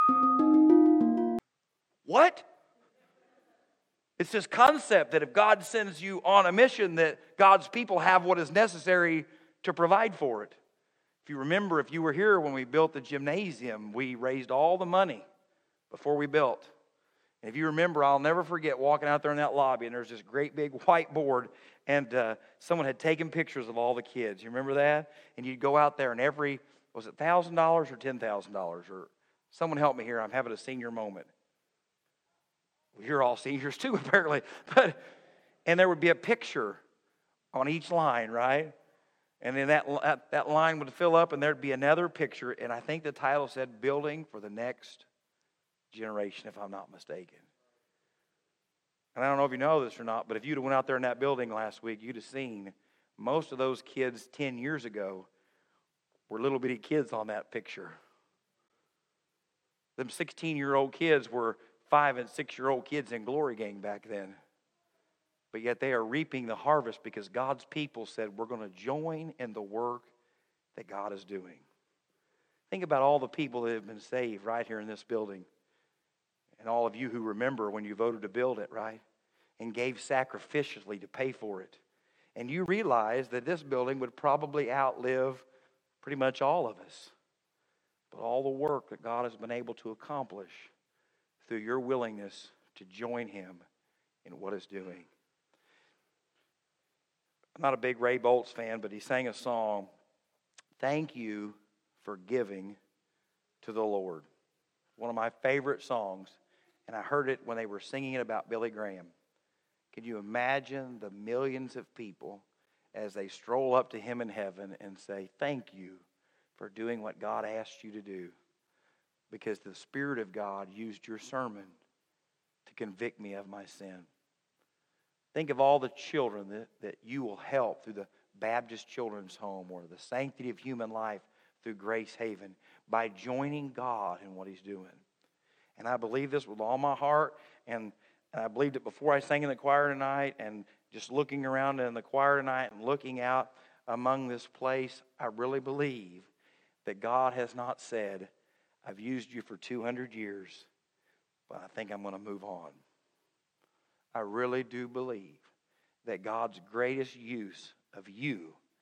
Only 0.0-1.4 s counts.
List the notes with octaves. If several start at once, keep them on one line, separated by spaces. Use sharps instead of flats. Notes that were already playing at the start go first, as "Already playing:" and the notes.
Already playing: D#6
C4
C4
D#4
D#4
F4
F4
A#3
F4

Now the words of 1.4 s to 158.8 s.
what? It's this concept that if God sends you on a mission, that God's people have what is necessary to provide for it. If you remember, if you were here when we built the gymnasium, we raised all the money before we built. And if you remember, I'll never forget walking out there in that lobby, and there's this great big whiteboard, and uh, someone had taken pictures of all the kids. You remember that? And you'd go out there, and every, was it $1,000 or $10,000? Or someone help me here, I'm having a senior moment. Well, you're all seniors too, apparently. But, and there would be a picture on each line, right? And then that, that, that line would fill up, and there'd be another picture. And I think the title said Building for the Next Generation, if I'm not mistaken. And I don't know if you know this or not, but if you'd have went out there in that building last week, you'd have seen most of those kids 10 years ago were little bitty kids on that picture. Them 16 year old kids were five and six year old kids in Glory Gang back then but yet they are reaping the harvest because God's people said, We're going to join in the work that God is doing. Think about all the people that have been saved right here in this building. And all of you who remember when you voted to build it, right? And gave sacrificially to pay for it. And you realize that this building would probably outlive pretty much all of us. But all the work that God has been able to accomplish through your willingness to join Him in what He's doing. I'm not a big Ray Boltz fan, but he sang a song, Thank You for Giving to the Lord. One of my favorite songs, and I heard it when they were singing it about Billy Graham. Can you imagine the millions of people as they stroll up to him in heaven and say, Thank you for doing what God asked you to do? Because the Spirit of God used your sermon to convict me of my sin. Think of all the children that, that you will help through the Baptist Children's Home or the Sanctity of Human Life through Grace Haven by joining God in what He's doing. And I believe this with all my heart, and, and I believed it before I sang in the choir tonight, and just looking around in the choir tonight and looking out among this place, I really believe that God has not said, I've used you for 200 years, but I think I'm going to move on. I really do believe that God's greatest use of you,